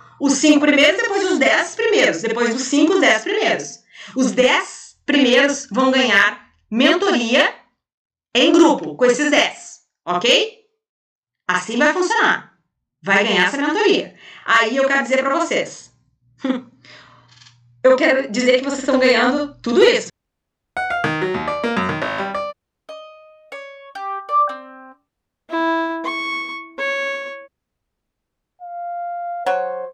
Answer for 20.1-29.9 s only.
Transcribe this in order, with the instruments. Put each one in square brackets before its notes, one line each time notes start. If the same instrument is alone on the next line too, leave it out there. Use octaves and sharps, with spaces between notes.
[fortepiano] F#5
F5
D#3
F#3
D#2
D5
A#3
F#2
D#3
G#1
G3
D5
[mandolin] D#5
C#5
G4
D5
C4
[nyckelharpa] E4
C#6
C#5
[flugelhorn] F5
[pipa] F#3 C#5 [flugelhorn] C5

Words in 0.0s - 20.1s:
os 5 primeiros, depois os 10 primeiros. Depois dos 5, os 10 primeiros. Os 10 primeiros vão ganhar mentoria em grupo com esses 10, ok? Assim vai funcionar. Vai ganhar essa mentoria. Aí eu quero dizer para vocês. Eu quero dizer que vocês estão ganhando tudo isso.